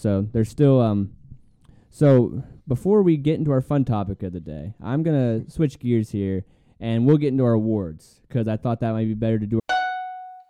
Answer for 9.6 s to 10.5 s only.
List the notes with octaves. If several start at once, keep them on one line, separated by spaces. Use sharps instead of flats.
F#5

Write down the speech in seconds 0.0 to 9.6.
So there's still um. So before we get into our fun topic of the day, I'm gonna switch gears here and we'll get into our awards because I thought that might be better to do